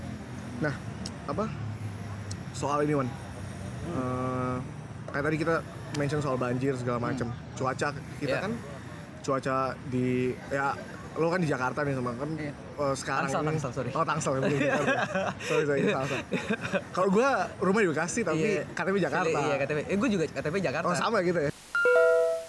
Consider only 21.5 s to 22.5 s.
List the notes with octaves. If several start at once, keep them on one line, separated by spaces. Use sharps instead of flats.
F6
B4
E5